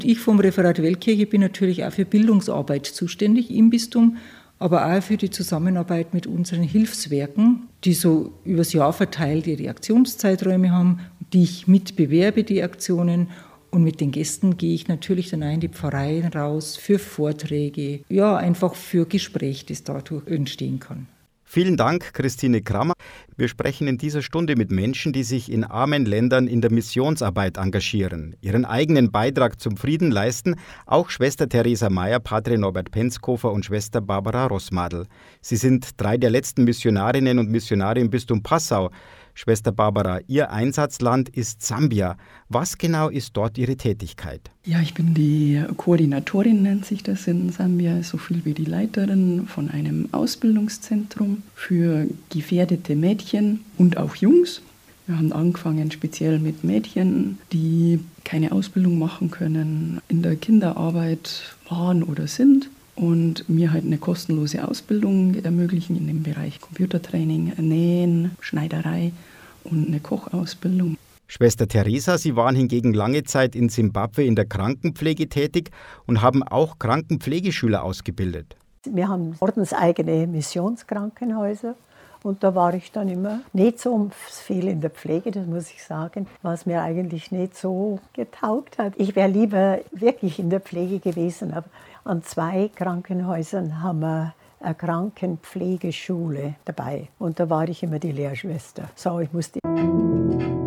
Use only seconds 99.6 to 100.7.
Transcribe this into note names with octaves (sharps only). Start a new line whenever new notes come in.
E3 E4
F2
A3
F1
B2